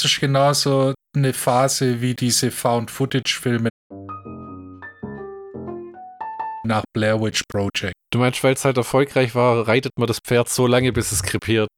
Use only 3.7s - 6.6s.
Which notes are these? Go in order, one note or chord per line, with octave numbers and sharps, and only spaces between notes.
G2
D#6
F1
F#2
A6
C#2
G4
F1
F4
F#5
A5
A5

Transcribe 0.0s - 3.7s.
ist genauso eine Phase wie diese Found-Footage-Filme